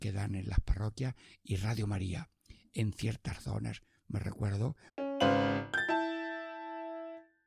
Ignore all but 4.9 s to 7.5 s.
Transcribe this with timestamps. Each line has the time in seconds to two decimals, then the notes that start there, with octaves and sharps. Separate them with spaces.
4.98 C#4
5.20 G#1 C#3 B4 C5 F5 F#7
5.74 G6 A6
5.89 E4 A5